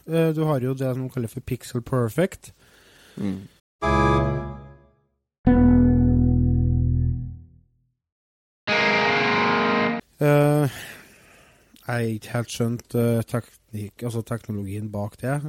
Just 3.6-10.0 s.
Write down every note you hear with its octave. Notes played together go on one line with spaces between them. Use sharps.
C#2 A#2 E4 G#4 D6
E1 B3
G#3 A#3